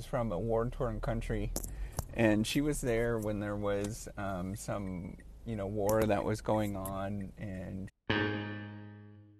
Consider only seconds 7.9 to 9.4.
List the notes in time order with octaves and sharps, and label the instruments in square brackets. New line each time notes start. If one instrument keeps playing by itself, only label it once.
[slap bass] G#2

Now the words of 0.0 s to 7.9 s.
from a war torn country, and she was there when there was um, some, you know, war that was going on, and